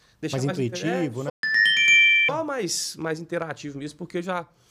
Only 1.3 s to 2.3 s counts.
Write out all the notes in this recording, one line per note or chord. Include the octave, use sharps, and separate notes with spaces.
A6
A#6
G7
D7
D7